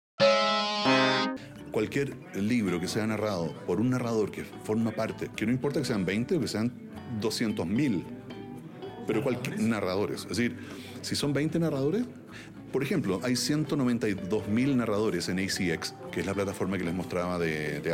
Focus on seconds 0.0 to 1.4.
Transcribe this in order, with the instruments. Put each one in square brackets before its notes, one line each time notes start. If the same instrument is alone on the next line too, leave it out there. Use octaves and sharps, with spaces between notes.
[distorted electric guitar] G#3 [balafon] C#5 [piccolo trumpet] E5
[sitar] C3 [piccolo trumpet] D#4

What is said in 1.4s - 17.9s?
cualquier libro que sea narrado por un narrador que forma parte, que no importa que sean 20 o que sean 200.000, pero cualquier narradores. Es decir, si son 20 narradores, por ejemplo, hay 192.000 narradores en ACX, que es la plataforma que les mostraba de,